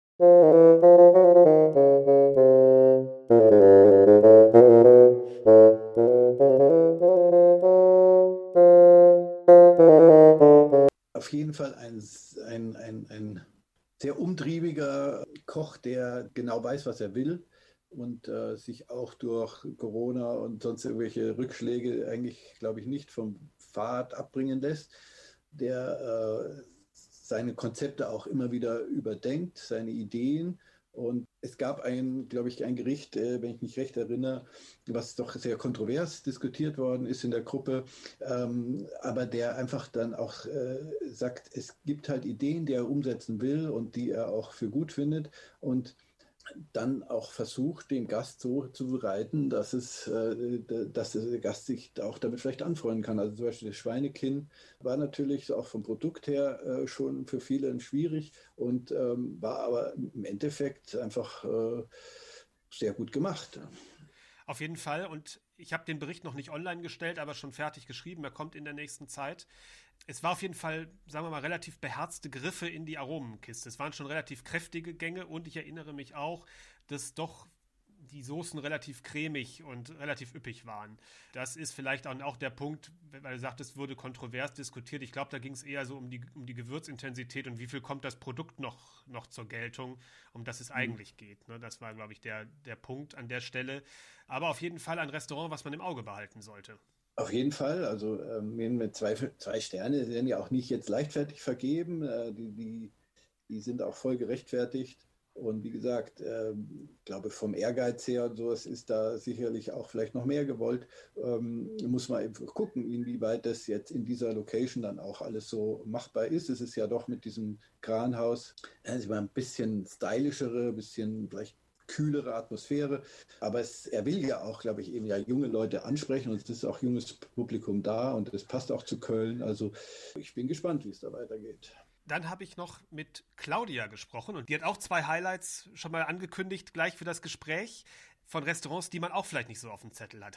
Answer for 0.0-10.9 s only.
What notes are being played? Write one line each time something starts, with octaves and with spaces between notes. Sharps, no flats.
F3
D#3
E3
F3
F3
F#3
F3
F3
D#3
C#3
C#3
C3
A#2
A2
G#2
G2
G#2
G2
G#2
A2
A#2
B2
A#2
B2
A2
A#2
B2
C#3
C3
C#3
E3
F3
F#3
F3
F3
F#3
F3
F3
E3
D#3
E3
D#3
D3
C#3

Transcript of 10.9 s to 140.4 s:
auf jeden Fall ein, ein, ein, ein sehr umtriebiger Koch, der genau weiß, was er will und äh, sich auch durch Corona und sonst irgendwelche Rückschläge eigentlich, glaube ich, nicht vom Pfad abbringen lässt, der äh, seine Konzepte auch immer wieder überdenkt, seine Ideen. Und es gab ein, glaube ich, ein Gericht, äh, wenn ich mich recht erinnere, was doch sehr kontrovers diskutiert worden ist in der Gruppe, ähm, aber der einfach dann auch äh, sagt, es gibt halt Ideen, die er umsetzen will und die er auch für gut findet. Und dann auch versucht, den Gast so zu bereiten, dass es, äh, dass der Gast sich auch damit vielleicht anfreunden kann. Also zum Beispiel das Schweinekinn war natürlich auch vom Produkt her äh, schon für viele schwierig und ähm, war aber im Endeffekt einfach äh, sehr gut gemacht. Auf jeden Fall. Und ich habe den Bericht noch nicht online gestellt, aber schon fertig geschrieben. Er kommt in der nächsten Zeit es war auf jeden Fall, sagen wir mal, relativ beherzte Griffe in die Aromenkiste. Es waren schon relativ kräftige Gänge und ich erinnere mich auch, dass doch die Soßen relativ cremig und relativ üppig waren. Das ist vielleicht auch, der Punkt, weil du sagtest, es wurde kontrovers diskutiert. Ich glaube, da ging es eher so um die, um die Gewürzintensität und wie viel kommt das Produkt noch, noch zur Geltung, um das es mhm. eigentlich geht. Ne? Das war, glaube ich, der, der Punkt an der Stelle. Aber auf jeden Fall ein Restaurant, was man im Auge behalten sollte. Auf jeden Fall. Also ähm, mit zwei, zwei Sterne werden ja auch nicht jetzt leichtfertig vergeben. Äh, die, die, die sind auch voll gerechtfertigt. Und wie gesagt, ähm, glaube, vom Ehrgeiz her und sowas ist da sicherlich auch vielleicht noch mehr gewollt. Ähm, muss man eben gucken, inwieweit das jetzt in dieser Location dann auch alles so machbar ist. Es ist ja doch mit diesem Kranhaus also ein bisschen stylischere, ein bisschen vielleicht kühlere Atmosphäre. Aber es, er will ja auch, glaube ich, eben ja junge Leute ansprechen und es ist auch junges Publikum da und es passt auch zu Köln. Also ich bin gespannt, wie es da weitergeht. Dann habe ich noch mit Claudia gesprochen und die hat auch zwei Highlights schon mal angekündigt, gleich für das Gespräch von Restaurants, die man auch vielleicht nicht so auf dem Zettel hat.